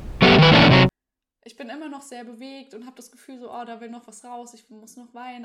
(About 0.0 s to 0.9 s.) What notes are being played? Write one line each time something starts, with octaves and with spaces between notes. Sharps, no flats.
F#3 A3 B3 F4 G4
D#3 B4
A#2 D#3 E3 A3 C#4 D4
C3 F#3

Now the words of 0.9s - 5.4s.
ich bin immer noch sehr bewegt und habe das Gefühl so, oh, da will noch was raus, ich muss noch weinen.